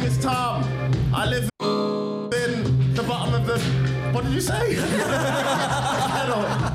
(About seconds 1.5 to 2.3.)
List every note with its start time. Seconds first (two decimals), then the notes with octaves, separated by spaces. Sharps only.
1.60 B2 D#3 G#3 C#4 D4 G#4